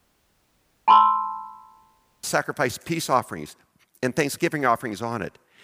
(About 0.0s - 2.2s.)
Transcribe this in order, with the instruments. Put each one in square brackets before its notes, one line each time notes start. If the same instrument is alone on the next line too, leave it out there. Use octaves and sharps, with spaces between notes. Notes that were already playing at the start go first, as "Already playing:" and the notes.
[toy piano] A5 B5 C6 E6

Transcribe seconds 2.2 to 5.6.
sacrificed peace offerings and thanksgiving offerings on it.